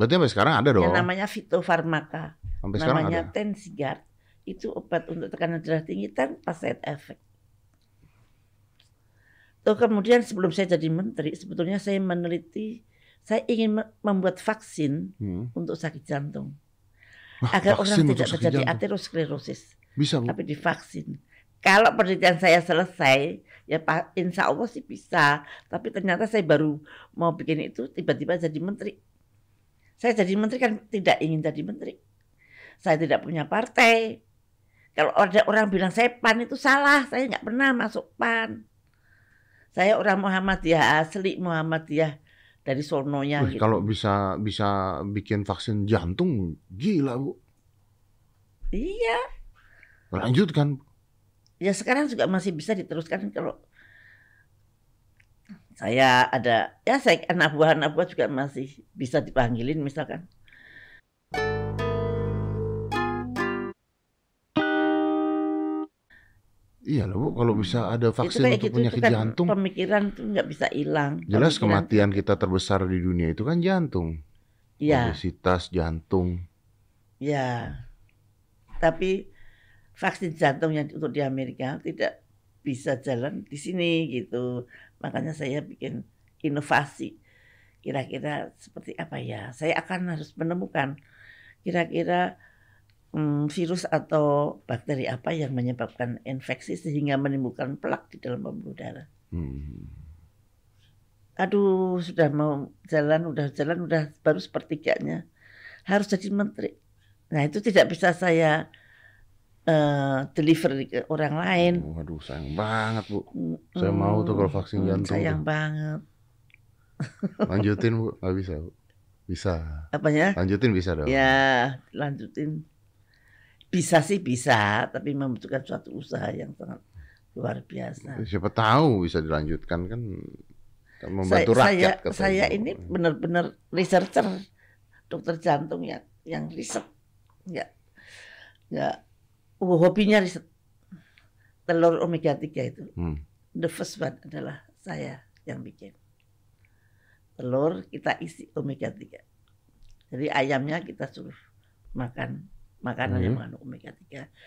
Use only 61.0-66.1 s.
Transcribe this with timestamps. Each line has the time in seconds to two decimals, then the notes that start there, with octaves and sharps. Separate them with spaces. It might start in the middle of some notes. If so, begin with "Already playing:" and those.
61.34 G#1 A4 D5 F#5
61.79 A3 B3 A#4
62.54 A4
62.92 B3 F4 G#4 G#5
63.36 G3 F4 G4
64.57 D#4 G4 F#6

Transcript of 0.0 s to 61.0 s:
Berarti sampai sekarang ada dong. Yang namanya fitofarmaka. Sampai namanya ada. Tensigard. Itu obat untuk tekanan darah tinggi tanpa side effect. Tuh kemudian sebelum saya jadi menteri, sebetulnya saya meneliti, saya ingin me- membuat vaksin Hmm. untuk sakit jantung. Wah, Agar orang tidak terjadi jantung. aterosklerosis. Bisa bu. Tapi divaksin. Kalau penelitian saya selesai, ya Pak, insya Allah sih bisa. Tapi ternyata saya baru mau bikin itu, tiba-tiba jadi menteri. Saya jadi menteri kan tidak ingin jadi menteri. Saya tidak punya partai. Kalau ada orang bilang saya PAN itu salah, saya nggak pernah masuk PAN. Saya orang Muhammadiyah asli, Muhammadiyah dari sononya Wih, gitu. Kalau bisa bisa bikin vaksin jantung, gila bu. Iya, Lanjutkan. ya sekarang juga masih bisa diteruskan kalau saya ada ya saya anak buah anak buah juga masih bisa dipanggilin misalkan